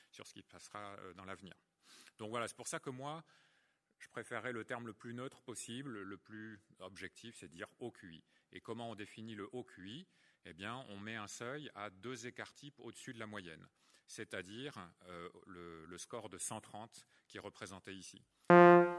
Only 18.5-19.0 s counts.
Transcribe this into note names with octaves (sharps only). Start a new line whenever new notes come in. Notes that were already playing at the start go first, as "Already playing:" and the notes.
Already playing: F3